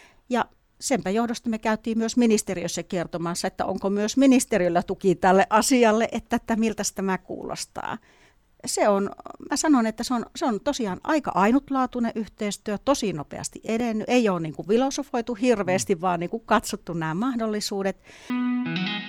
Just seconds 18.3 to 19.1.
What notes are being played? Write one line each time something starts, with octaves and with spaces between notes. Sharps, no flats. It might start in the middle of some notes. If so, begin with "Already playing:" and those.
Already playing: B3
E3
F#3
G#3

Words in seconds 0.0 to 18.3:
Ja senpä johdosta me käytiin myös ministeriössä kertomassa, että onko myös ministeriöllä tuki tälle asialle, että, että miltä tämä kuulostaa. Se on, mä sanon, että se on, se on tosiaan aika ainutlaatuinen yhteistyö, tosi nopeasti edennyt. Ei ole niin kuin filosofoitu hirveästi, mm. vaan niin kuin katsottu nämä mahdollisuudet.